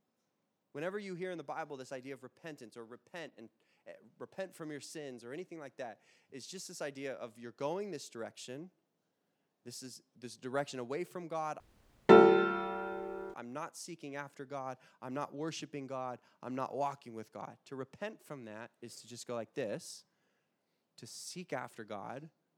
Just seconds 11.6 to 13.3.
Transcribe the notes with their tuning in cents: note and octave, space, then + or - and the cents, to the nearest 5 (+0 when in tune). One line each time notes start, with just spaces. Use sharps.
G3 -25 F4 +0 A4 +15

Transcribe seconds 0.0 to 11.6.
Whenever you hear in the Bible this idea of repentance or repent and Eh, repent from your sins or anything like that. It's just this idea of you're going this direction. This is this direction away from God.